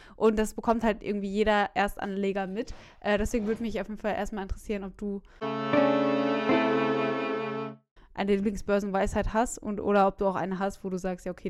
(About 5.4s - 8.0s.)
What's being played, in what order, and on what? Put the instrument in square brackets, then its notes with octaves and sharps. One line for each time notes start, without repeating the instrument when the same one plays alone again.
[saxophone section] C#3 A3
[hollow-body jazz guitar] C#4 D4
C4 E4 A4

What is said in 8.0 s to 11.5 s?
eine Lieblingsbörsenweisheit hast und oder ob du auch eine hast, wo du sagst, ja, okay,